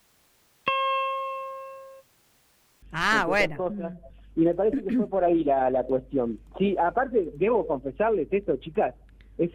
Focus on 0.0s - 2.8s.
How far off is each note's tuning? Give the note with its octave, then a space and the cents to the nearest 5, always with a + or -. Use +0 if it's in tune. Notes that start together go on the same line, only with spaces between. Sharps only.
C5 +45